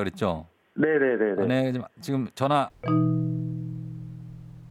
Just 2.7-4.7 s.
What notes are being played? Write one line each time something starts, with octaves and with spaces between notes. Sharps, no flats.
B2 E3 D#4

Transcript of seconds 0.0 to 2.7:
그랬죠? 네네네네. 아내 지금- 전화,